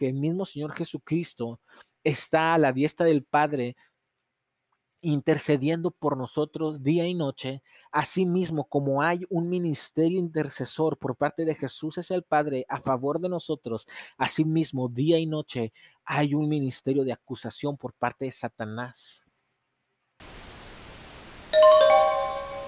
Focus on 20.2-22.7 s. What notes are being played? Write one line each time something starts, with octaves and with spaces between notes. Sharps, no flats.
D#5
C6
C#6
C#5
G5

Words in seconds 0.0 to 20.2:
que el mismo Señor Jesucristo está a la diestra del Padre intercediendo por nosotros día y noche, asimismo como hay un ministerio intercesor por parte de Jesús hacia el Padre a favor de nosotros, asimismo día y noche hay un ministerio de acusación por parte de Satanás.